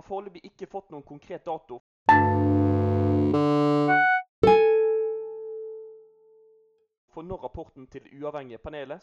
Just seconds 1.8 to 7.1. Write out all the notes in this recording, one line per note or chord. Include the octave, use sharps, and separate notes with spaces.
D2 G2 A5
D3
F#5
A4 G#5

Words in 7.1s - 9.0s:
for når rapporten til det uavhengige panelet